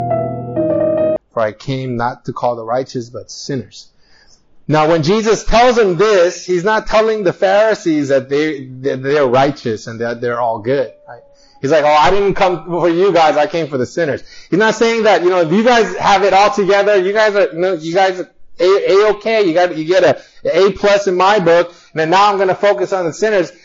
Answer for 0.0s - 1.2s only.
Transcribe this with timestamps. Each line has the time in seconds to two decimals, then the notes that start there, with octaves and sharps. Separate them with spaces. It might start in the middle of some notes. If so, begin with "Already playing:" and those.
Already playing: E2 B2 F5
0.10 E5
0.56 G#2 E3 D#5
0.70 D5
0.80 D#5
0.97 D#5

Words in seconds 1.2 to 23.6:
for I came not to call the righteous, but sinners. Now when Jesus tells them this, he's not telling the Pharisees that they, that they're righteous and that they're all good, right? He's like, oh, I didn't come for you guys, I came for the sinners. He's not saying that, you know, you guys have it all together, you guys are, you you guys are A-okay, you got, you get a A plus in my book, and then now I'm gonna focus on the sinners.